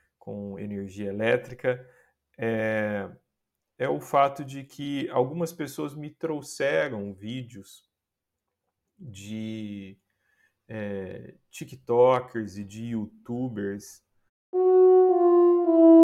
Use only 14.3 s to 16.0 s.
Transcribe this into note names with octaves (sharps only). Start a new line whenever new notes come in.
F#4
F4
E4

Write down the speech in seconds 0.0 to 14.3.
com energia elétrica, é, é o fato de que algumas pessoas me trouxeram vídeos de é, TikTokers e de YouTubers